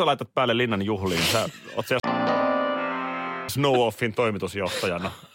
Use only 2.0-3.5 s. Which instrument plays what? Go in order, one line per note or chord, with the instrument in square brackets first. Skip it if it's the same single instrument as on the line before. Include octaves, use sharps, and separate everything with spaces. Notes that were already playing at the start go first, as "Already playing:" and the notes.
[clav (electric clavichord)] A#1 C4 [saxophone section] G#2 C3 D5
[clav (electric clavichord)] B3 C4 D#5
[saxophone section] C3 F3